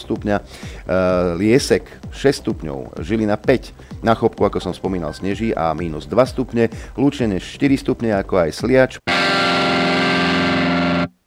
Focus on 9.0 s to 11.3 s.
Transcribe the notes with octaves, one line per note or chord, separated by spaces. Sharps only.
F2 G3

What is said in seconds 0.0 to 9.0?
stupňa, e, Liesek 6 stupňov, Žilina 5, na Chopku, ako som spomínal, sneží a minus 2 stupne, Lučene 4 stupne, ako aj Sliač,